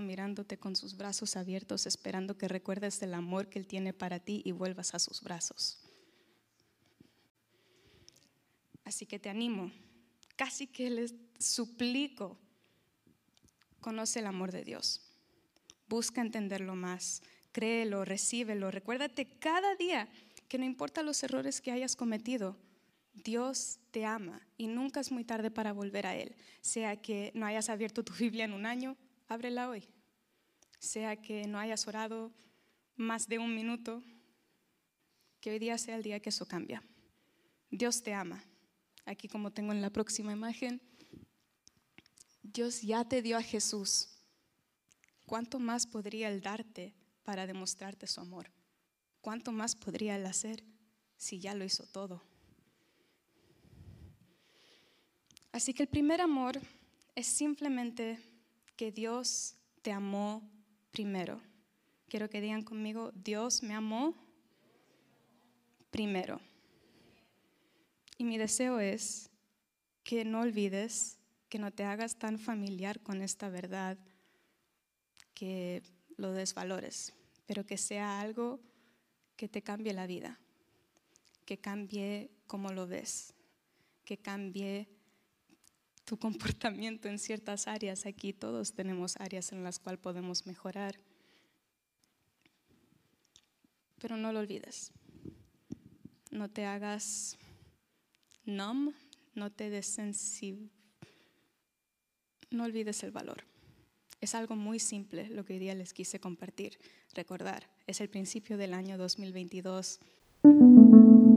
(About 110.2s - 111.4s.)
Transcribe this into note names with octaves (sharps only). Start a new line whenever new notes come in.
D4
B3
A3
A3